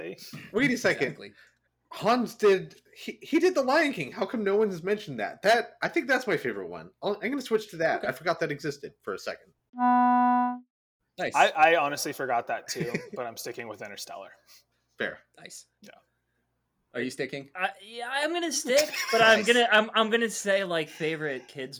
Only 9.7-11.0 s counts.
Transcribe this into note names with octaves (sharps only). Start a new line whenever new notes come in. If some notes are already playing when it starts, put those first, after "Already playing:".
B3